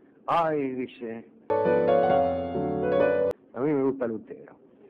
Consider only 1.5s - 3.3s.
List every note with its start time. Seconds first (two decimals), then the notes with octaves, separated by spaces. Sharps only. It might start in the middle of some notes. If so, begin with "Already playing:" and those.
Already playing: G#2 A4 B4 C#5 D5
1.65 F3 B3 B4 D5
1.88 C#5 F5
2.03 F#5
2.10 F2 C#5 F5
2.54 D3 F#3 A3
2.83 B4
2.92 C#5
2.99 F#2 B4 D5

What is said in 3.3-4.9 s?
a mí me gusta Lutero.